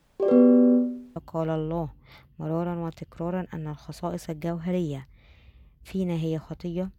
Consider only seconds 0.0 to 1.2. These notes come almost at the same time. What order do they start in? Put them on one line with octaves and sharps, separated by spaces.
G4 D5 F#4 B4 B3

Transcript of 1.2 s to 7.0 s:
قال الله. مرارا وتكرارا أن الخصائص الجوهرية فينا هي خطية